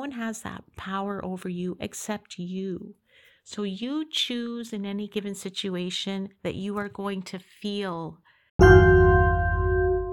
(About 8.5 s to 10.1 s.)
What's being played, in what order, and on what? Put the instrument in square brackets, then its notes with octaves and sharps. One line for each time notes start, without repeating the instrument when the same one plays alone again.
[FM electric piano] G1 E2 F#4 F5 C6 G6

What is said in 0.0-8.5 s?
one has that power over you except you. So you choose in any given situation that you are going to feel